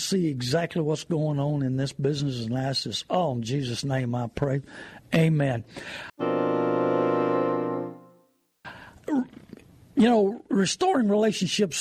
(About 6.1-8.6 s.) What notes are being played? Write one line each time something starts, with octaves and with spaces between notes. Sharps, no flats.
B2 F3 C4 D4 A#4